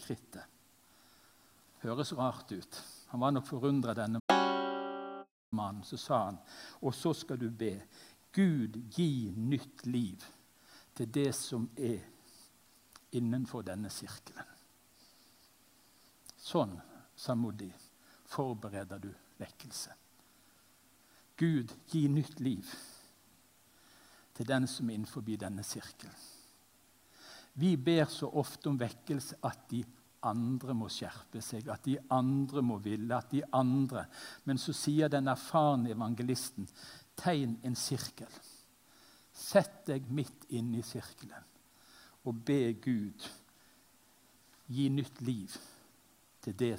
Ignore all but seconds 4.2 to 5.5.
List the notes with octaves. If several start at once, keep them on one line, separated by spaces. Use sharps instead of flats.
G3 C#4 F#4